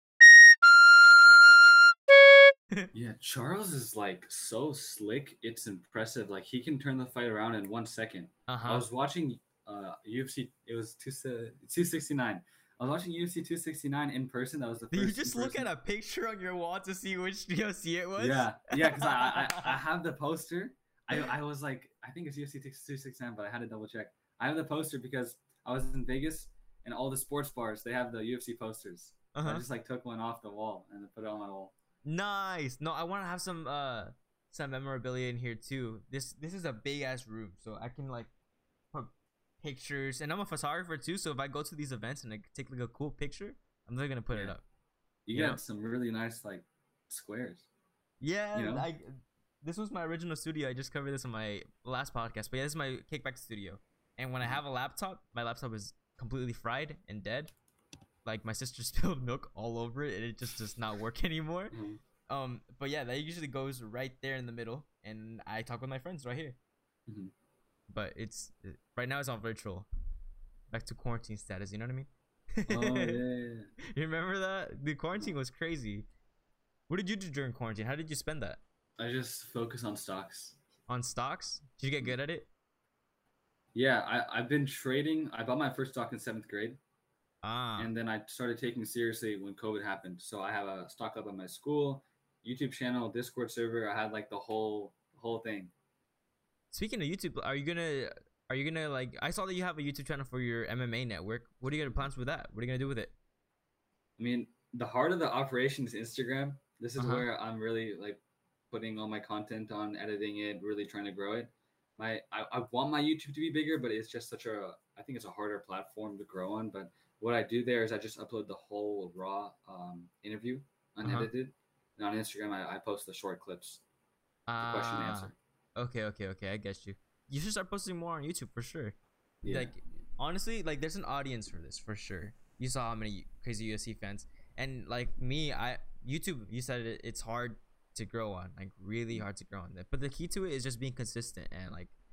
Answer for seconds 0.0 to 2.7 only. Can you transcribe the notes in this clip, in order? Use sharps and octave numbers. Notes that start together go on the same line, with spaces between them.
A#6
F6
C#5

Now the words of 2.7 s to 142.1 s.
yeah. Charles is like so slick. It's impressive. Like he can turn the fight around in one second. uh I was watching uh, UFC. It was two two sixty nine. I was watching UFC two sixty nine in person. That was the first. Did you just look at a picture on your wall to see which UFC it was? Yeah, yeah, because I, I I have the poster. I I was like, I think it's UFC two six nine, but I had to double check. I have the poster because I was in Vegas and all the sports bars they have the UFC posters. So I Uh-huh. just like took one off the wall and put it on my wall. Nice. No, I want to have some uh some memorabilia in here too. This this is a big ass room, so I can like pictures. And I'm a photographer too, so if I go to these events and I take like a cool picture, I'm literally gonna put it up. You Yeah. get some really nice like squares. Yeah, You know? I this was my original studio. I just covered this in my last podcast, but yeah, this is my kickback studio. And when I have a laptop, my laptop is completely fried and dead. Like my sister spilled milk all over it, and it just does not work anymore. Mhm. Um, but yeah, that usually goes right there in the middle, and I talk with my friends right here. Mhm. But it's right now it's on virtual. Back to quarantine status. You know what I mean? Oh yeah. You remember that? The quarantine was crazy. What did you do during quarantine? How did you spend that? I just focus on stocks. On stocks? Did you get good at it? Yeah, I, I've been trading. I bought my first stock in seventh grade. Ah, and then I started taking seriously when COVID happened. So I have a stock up at my school, YouTube channel, Discord server. I had like the whole whole thing. Speaking of YouTube, are you gonna are you gonna like? I saw that you have a YouTube channel for your MMA network. What are you gonna plans with that? What are you gonna do with it? I mean, the heart of the operation is Instagram. This is Uh-huh. where I'm really like putting all my content on, editing it, really trying to grow it. My I, I want my YouTube to be bigger, but it's just such a I think it's a harder platform to grow on. But what I do there is I just upload the whole raw um, interview Uh-huh. unedited. And on Instagram, I, I post the short clips, the question and Ah, answer. Okay, okay, okay. I get you. You should start posting more on YouTube for sure. Yeah. Like honestly, like there's an audience for this for sure. You saw how many crazy UFC fans, and like me, I YouTube. You said it, it's hard to grow on, like really hard to grow on. That. But the key to it is just being consistent and like